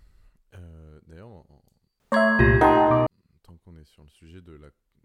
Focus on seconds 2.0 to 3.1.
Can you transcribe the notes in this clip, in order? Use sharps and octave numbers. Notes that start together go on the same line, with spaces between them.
A3 C#5 E5 C6 G#6
C2 A#2 F4 G4 A#6
D#4 A#4 F#5 G5 A5 C6
B2 D6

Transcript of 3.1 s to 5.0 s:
tant qu'on est sur le sujet de la,